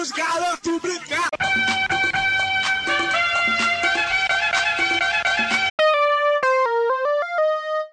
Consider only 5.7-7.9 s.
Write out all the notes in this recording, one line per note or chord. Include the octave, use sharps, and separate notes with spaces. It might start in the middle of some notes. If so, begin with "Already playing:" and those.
D#5
D5
C5
A#4
C5
D5
F5
D#5